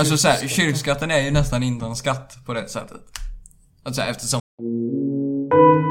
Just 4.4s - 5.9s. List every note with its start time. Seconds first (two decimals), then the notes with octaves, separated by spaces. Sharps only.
4.60 A#2
4.90 C#3
5.51 D#3 B4